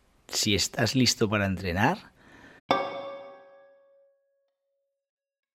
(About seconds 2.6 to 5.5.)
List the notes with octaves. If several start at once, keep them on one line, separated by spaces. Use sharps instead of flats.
G4 C#5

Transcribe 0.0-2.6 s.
si estás listo para entrenar,